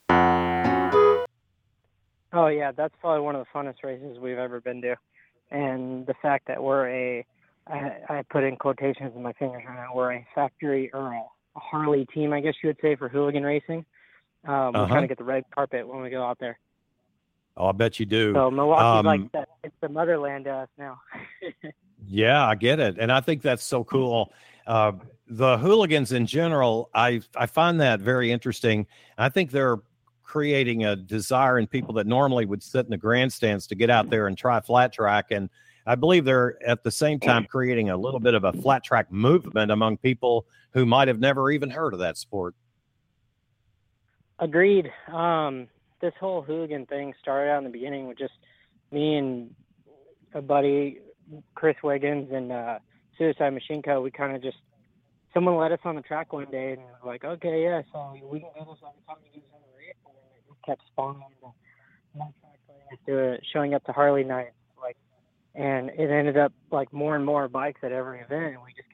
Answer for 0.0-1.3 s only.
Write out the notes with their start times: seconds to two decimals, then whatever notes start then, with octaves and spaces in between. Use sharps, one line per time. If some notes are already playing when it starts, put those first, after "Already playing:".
0.09 F2 F#5
0.64 C#4 F4 F#4
0.92 G#4 B4 F5